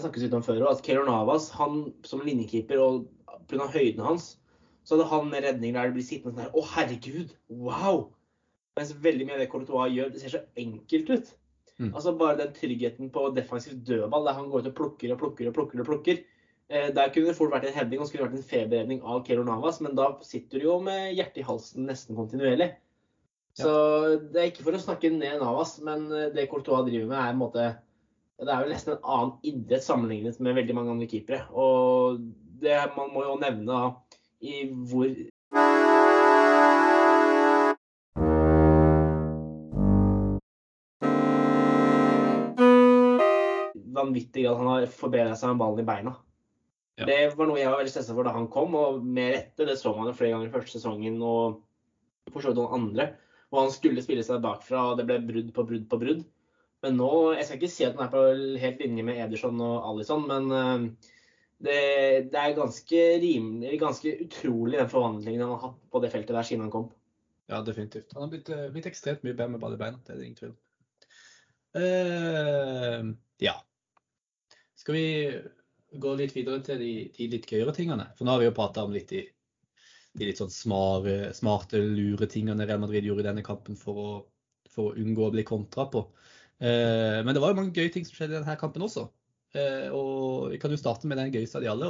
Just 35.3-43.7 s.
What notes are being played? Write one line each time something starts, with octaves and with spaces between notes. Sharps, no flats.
D4 E4 F#4 G#4
D#2
G1
D3 D#3 G3 A#3 C4
B3
F4 G4 D#5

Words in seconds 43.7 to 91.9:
vanvittig grad han har forbedra seg med ballen i beina. Ja. Det var noe jeg var veldig stressa for da han kom, og med rette. Det så man jo flere ganger i første sesongen og for så vidt noen andre. Og han skulle spille seg bakfra, og det ble brudd på brudd på brudd. Men nå Jeg skal ikke si at han er på helt linje med Ederson og Alison, men eh, det, det, er ganske rimelig, ganske utrolig den forvandlingen han har hatt på det feltet der siden han kom. Ja, definitivt. Han har blitt, eh, blitt ekstremt mye bedre med ball i beina, det er det ingen tvil om. Uh, ja. Skal vi gå litt videre til de, de litt gøyere tingene. For nå har vi jo prata om litt de, de litt sånn smarte, smarte, lure tingene Real Madrid gjorde i denne kampen for å, for å unngå å bli kontra på. Eh, men det var jo mange gøye ting som skjedde i denne kampen også. Eh, og vi kan jo starte med den gøyeste av de alle,